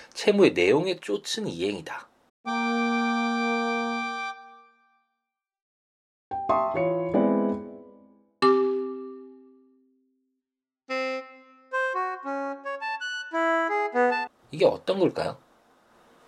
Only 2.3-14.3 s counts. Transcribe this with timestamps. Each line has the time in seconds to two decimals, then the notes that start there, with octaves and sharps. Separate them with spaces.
2.47 A#3 G5 D6
6.31 G5
6.49 E5 G5 A5 C6 C#6 D#6
6.74 E3 F4 C#5 F5 C#7
7.14 G#3 B3 C4 E4 D5
8.42 C4 G4 D6
10.90 C4
11.73 C5
11.95 F#4
12.25 C#4
12.65 C#5
12.81 A5
13.01 F#6
13.33 E4
13.69 G#4
13.95 B3
14.11 A5